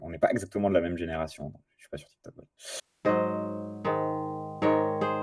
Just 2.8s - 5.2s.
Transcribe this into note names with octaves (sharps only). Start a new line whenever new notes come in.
G#2 F#3 C5 D#5
G#2 D#3 G#3
G#2 D#3 G#3 A#4 C#5
G#4 C5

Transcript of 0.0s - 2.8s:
On n'est pas exactement de la même génération. Donc je suis pas sur TikTok. Ouais.